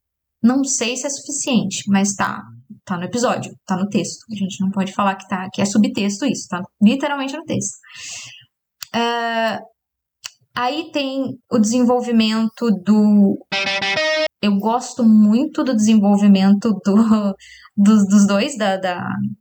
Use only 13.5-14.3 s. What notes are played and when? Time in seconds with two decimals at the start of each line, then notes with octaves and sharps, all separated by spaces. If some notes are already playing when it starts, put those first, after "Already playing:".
13.53 G3
13.67 G3
13.82 G3
13.97 D#4